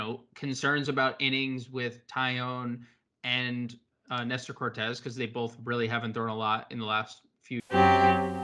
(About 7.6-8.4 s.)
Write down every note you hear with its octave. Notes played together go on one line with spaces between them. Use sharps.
F#2 F#3 C4 G4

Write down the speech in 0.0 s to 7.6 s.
know concerns about innings with Taillon and uh, Nestor Cortes because they both really haven't thrown a lot in the last few